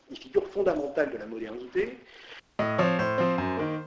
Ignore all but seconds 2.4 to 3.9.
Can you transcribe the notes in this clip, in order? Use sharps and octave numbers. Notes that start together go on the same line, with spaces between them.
A2 D#5
F3 C4 C#5
A2 C5
F3 C4
F#2
D#3 A#3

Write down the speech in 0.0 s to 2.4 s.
figures fondamentales de la modernité.